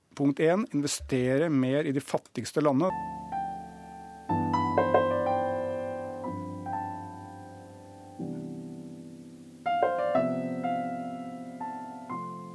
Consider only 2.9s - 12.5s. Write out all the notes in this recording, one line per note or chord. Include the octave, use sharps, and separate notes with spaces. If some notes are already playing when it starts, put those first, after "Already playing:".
Already playing: D2 D3 F3 C4 A5
G5
G2 E3 B3 A5
B5
C5
C5
D5
G5
G2 F3 C4 B5
G5
A5
C3 E3 G3 B3 D4
F5
C5
D5
C3 F3 B3 E5
F5
A5
C3 F3 A3 C4 C6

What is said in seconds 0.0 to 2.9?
Punkt én, investere mer i de fattigste landene.